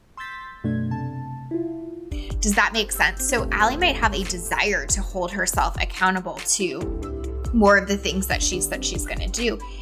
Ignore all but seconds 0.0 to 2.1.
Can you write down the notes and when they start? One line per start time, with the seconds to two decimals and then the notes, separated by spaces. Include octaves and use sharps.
0.17 C6 E6 G6 A6 B6
0.64 F#2 B2 A3 D4 G#6
0.91 C3 A5
1.51 E4 F4